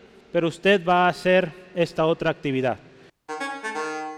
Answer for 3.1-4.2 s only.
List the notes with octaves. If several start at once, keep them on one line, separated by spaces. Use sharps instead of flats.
D#3
C#4
A3
D#3